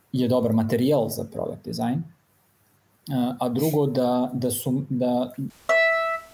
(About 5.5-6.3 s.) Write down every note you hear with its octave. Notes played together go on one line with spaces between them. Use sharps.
E5